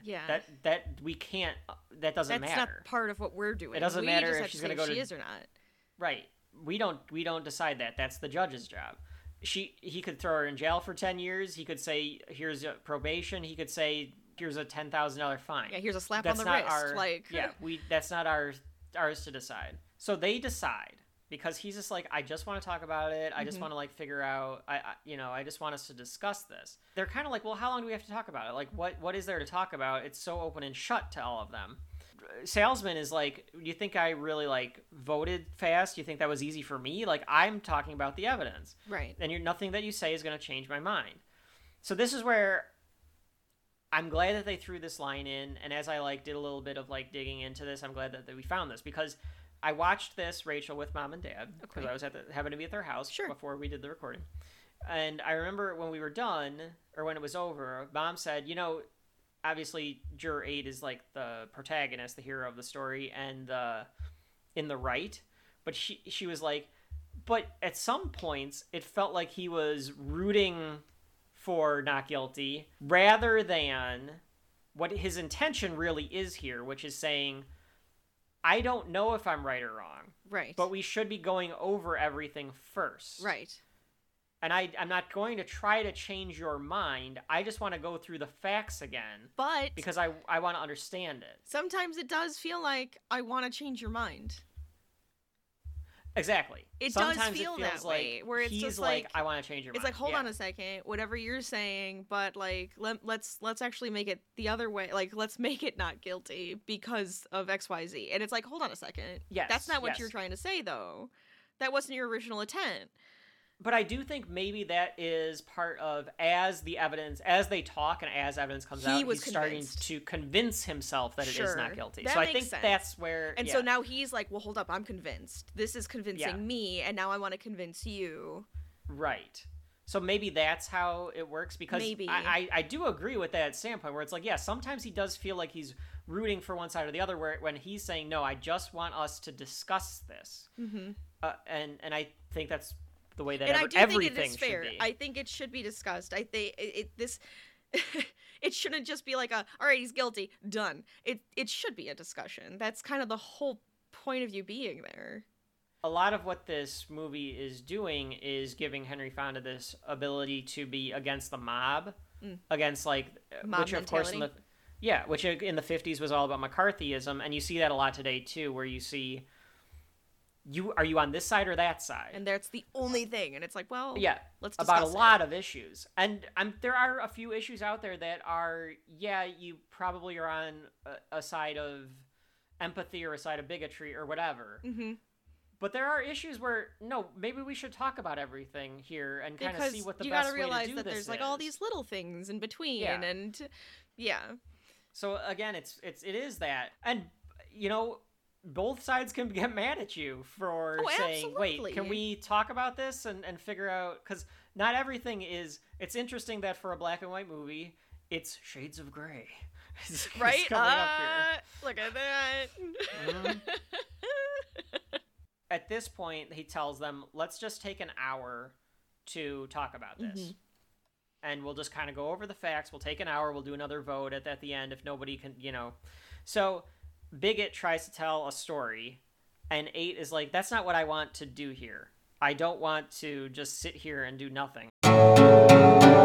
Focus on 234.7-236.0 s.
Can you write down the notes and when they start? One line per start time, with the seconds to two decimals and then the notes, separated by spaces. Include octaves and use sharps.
234.83 A2 F#3 A3
235.16 C#3 F#3 A3
235.49 C#3 F#3 A3
235.81 C#3 G3 D4 G4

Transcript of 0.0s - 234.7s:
Yeah. That that we can't. That doesn't That's matter. That's not part of what we're doing. It doesn't we matter just if have she's to gonna say go she to- is or not. Right. We don't we don't decide that. That's the judge's job. She he could throw her in jail for 10 years. He could say here's a probation. He could say here's a $10,000 fine. Yeah, here's a slap that's on the not wrist. Our, like, Yeah, we that's not our ours to decide. So they decide because he's just like I just want to talk about it. I just Mm-hmm. want to like figure out I, I you know, I just want us to discuss this. They're kind of like, "Well, how long do we have to talk about it? Like what what is there to talk about? It's so open and shut to all of them." Salesman is like you think i really like voted fast you think that was easy for me like i'm talking about the evidence Right. and you're nothing that you say is going to change my mind so this is where i'm glad that they threw this line in and as i like did a little bit of like digging into this i'm glad that, that we found this because i watched this rachel with mom and dad because Okay. i was at the, happened to be at their house Sure. before we did the recording and i remember when we were done or when it was over mom said you know obviously juror 8 is like the protagonist the hero of the story and the in the right but she she was like but at some points it felt like he was rooting for not guilty rather than what his intention really is here which is saying i don't know if i'm right or wrong Right. but we should be going over everything first right. And I, i'm not going to try to change your mind i just want to go through the facts again But because i, I want to understand it sometimes it does feel like I want to change your mind. Exactly. It does feel it that feels way, where it's he's just like, like- I want to change your mind. It's mind. like, hold Yeah. on a second, whatever you're saying, but like let, let's let's actually make it the other way. Like let's make it not guilty because of XYZ. And it's like, hold on a second. Yes, That's not what yes. you're trying to say though. That wasn't your original intent. But I do think maybe that is part of as the evidence, as they talk and as evidence comes He out, was he's starting to convince himself that it is Sure. not guilty. That so I think sense. that's where. And yeah. so now he's like, well, hold up, I'm convinced. This is convincing Yeah. me, and now I want to convince you. Right. So maybe that's how it works because Maybe. I, I, I do agree with that standpoint where it's like, yeah, sometimes he does feel like he's rooting for one side or the other where when he's saying, no, I just want us to discuss this. Mm-hmm. Uh, and, and I think that's the way that and ever- I do think it is fair. should be. I think it should be discussed. I think it, it this it shouldn't just be like a all right, he's guilty, done. It it should be a discussion. That's kind of the whole point of you being there. a lot of what this movie is doing is giving Henry Fonda this ability to be against the mob, against like Mm. Mob which of course in the yeah, which in the fifties was all about McCarthyism, and you see that a lot today too, where you see you are you on this side or that side, And that's the only thing. And it's like, well, yeah, let's about a it. lot of issues, and um, there are a few issues out there that are yeah, you probably are on a, a side of empathy or a side of bigotry or whatever. Mm-hmm. But there are issues where no, maybe we should talk about everything here and kind of see what the you best gotta realize way to do that this there's like all these little things in between, Yeah. and yeah, So again, it's it's it is that, and you know, both sides can get mad at you for Oh, saying, "Wait, can we talk about this and and figure out?" Because not everything is. It's interesting that for a black and white movie, it's shades of gray. It's- it's right. here. Uh, look at that. at this point, he tells them, let's just take an hour to talk about this. Mm-hmm. And we'll just kind of go over the facts. We'll take an hour. We'll do another vote at, at the end if nobody can, you know. So Bigot tries to tell a story, and Eight is like, that's not what I want to do here. I don't want to just sit here and do nothing.